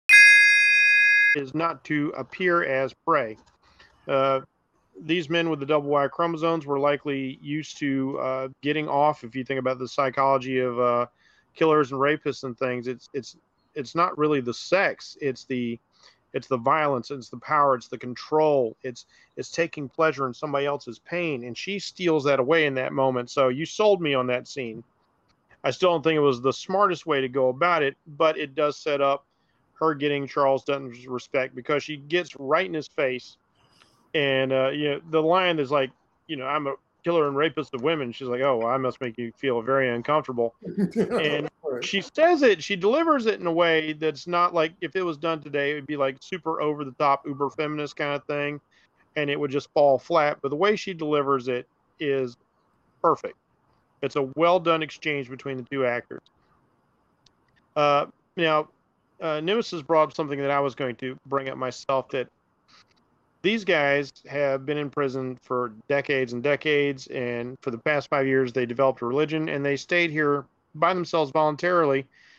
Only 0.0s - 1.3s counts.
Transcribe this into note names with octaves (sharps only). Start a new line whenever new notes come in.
G#6 C7 D#7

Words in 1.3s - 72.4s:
is not to appear as prey. Uh, these men with the double Y chromosomes were likely used to uh, getting off. If you think about the psychology of uh, killers and rapists and things, it's it's it's not really the sex; it's the it's the violence, it's the power, it's the control, it's it's taking pleasure in somebody else's pain, and she steals that away in that moment. So you sold me on that scene. I still don't think it was the smartest way to go about it, but it does set up her getting Charles Dutton's respect because she gets right in his face and uh, you know the line is like, you know, I'm a killer and rapist of women. She's like, oh, I must make you feel very uncomfortable. and she says it, she delivers it in a way that's not like if it was done today, it would be like super over the top, uber feminist kind of thing, and it would just fall flat. But the way she delivers it is perfect. It's a well done exchange between the two actors. Uh, now, uh, Nemesis brought up something that I was going to bring up myself that these guys have been in prison for decades and decades, and for the past five years, they developed a religion and they stayed here by themselves voluntarily